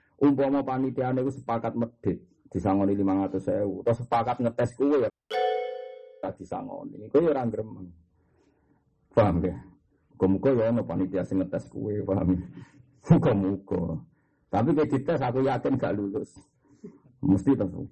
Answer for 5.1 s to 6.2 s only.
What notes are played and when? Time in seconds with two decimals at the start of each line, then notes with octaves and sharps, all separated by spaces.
5.31 A4 B4 C5 F#5 A6